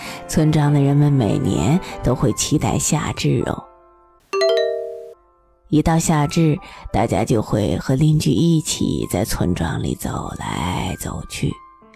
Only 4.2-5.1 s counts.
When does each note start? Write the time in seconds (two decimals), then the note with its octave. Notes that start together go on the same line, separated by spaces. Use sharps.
4.33 G4
4.41 E5
4.49 A#4
4.57 D#5